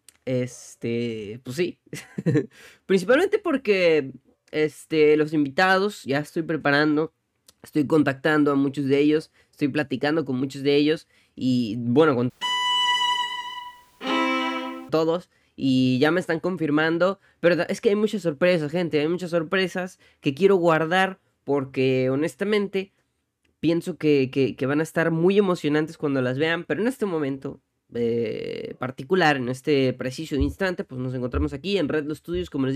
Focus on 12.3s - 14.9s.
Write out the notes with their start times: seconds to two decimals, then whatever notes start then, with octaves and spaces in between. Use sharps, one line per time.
12.42 B5
14.02 C4 E4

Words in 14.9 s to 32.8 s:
todos y ya me están confirmando, pero es que hay muchas sorpresas, gente, hay muchas sorpresas que quiero guardar porque honestamente pienso que, van a estar muy emocionantes cuando las vean, pero en este momento eh, particular, en este preciso instante, pues nos encontramos aquí en Red Studios, como les